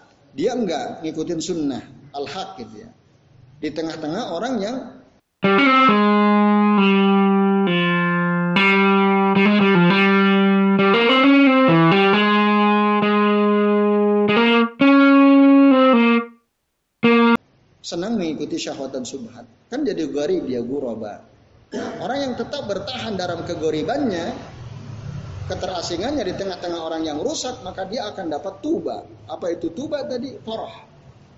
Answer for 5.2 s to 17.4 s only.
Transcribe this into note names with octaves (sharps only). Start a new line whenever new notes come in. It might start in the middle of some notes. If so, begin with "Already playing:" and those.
G3
C#4
C4
G#3
G3
F3
G3
G3
G#3
G3
F3
G3
G3
A#3
C4
C#4
C4
E3
G3
G#3
G#3
G#3
A#3
C#4
C4
A#3
A#3